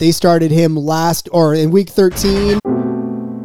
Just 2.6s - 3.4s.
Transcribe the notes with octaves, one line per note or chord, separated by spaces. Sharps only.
B2 A3 C4 G4